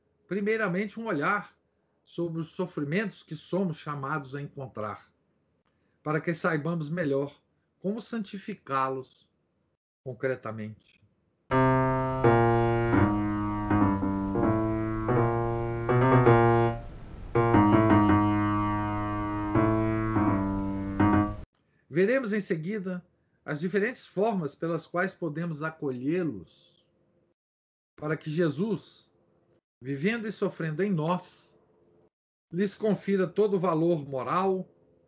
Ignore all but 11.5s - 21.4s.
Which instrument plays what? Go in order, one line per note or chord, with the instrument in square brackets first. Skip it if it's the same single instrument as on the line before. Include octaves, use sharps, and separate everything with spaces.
[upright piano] C3
A#2
G2
G#2
G#2
G2
G2
A#2
A2
B2
A#2
B2
C3
B2
A#2
A#2
G#2
A2
G#2
G#2
A2
G#2
G2
G#2
G#2